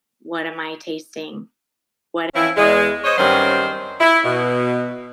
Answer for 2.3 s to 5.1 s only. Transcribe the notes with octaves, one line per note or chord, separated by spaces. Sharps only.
E3 F3 C4 C#4 E4
E2 G#3
C5 C#5 D#5
G2 D#3 F#3 C4 C#4 C5
E4
B2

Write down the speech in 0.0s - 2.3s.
What am I tasting? What